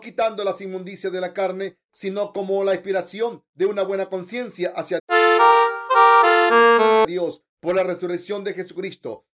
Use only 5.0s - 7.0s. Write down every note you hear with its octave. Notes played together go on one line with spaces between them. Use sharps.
F4 A4
G4 A#4
C5
G4 A#4
F4 A4
A#3
A3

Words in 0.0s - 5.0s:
quitando las inmundicias de la carne, sino como la inspiración de una buena conciencia hacia